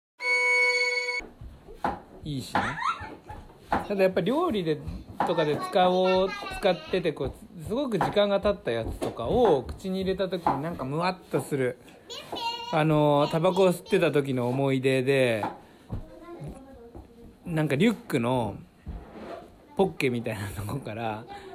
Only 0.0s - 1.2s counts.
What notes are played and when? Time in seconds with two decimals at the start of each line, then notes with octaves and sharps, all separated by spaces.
0.21 B4 C#7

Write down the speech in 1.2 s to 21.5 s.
いいしねただやっぱ料理でとかで使おう使っててこうすごく時間が経ったやつとかを口に入れた時になんかムワッとするあのタバコを吸ってた時の思い出でなんかリュックのポッケみたいなとこから